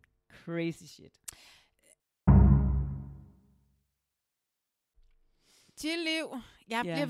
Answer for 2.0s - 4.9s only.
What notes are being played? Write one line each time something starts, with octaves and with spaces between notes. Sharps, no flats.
C2 F#2 C#3 F#3 G#3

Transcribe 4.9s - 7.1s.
Til liv. Jeg bliver yeah.